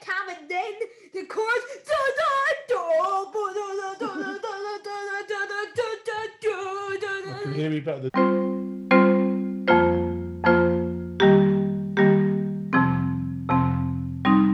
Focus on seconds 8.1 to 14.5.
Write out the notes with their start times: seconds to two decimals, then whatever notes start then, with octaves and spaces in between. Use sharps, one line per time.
8.14 G3 C4 F4 C5
8.91 G3 C4 F4 C5
9.68 F2 F3 A#3 F4 C5
10.44 F2 F3 A#3 F4 C5
11.20 D#3 G3 A#3 G4
11.97 D#3 G3 A#3 G4
12.73 F2 C3 F3 C4
13.49 F2 C3 F3 C4
14.25 G3 C4 D#4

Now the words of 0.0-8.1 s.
calm and then the chorus. Da, da, da, can hear me better the